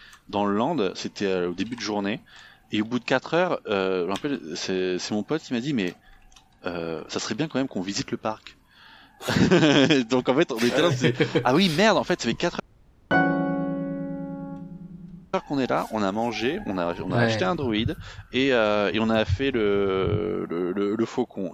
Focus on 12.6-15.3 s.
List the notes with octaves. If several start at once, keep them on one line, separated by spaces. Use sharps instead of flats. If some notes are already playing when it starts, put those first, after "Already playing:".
E3 F3 G3 C#4 F#5 F#6